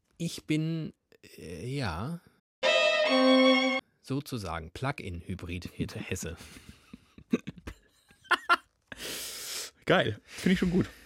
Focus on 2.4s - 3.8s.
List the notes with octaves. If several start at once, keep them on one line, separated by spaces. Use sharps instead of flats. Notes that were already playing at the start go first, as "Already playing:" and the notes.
D#5 E5
C4 C#6